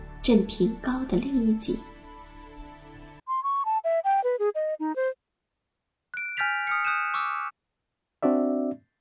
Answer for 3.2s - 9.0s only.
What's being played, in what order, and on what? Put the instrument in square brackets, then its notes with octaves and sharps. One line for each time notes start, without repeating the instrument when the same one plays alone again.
[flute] C6
C#6
A5
E5
G5
B4
G#4
D#5
D#4
C5
[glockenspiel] F#6 D7
G#5 F6 G6 A6 B6 F7
D#6 F6 C#7
D#6 F#6 G6 D#7 E7
C#6 D6 E6
[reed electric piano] C4 D4 F#4 D5 E5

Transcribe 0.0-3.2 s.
振频高的另一级，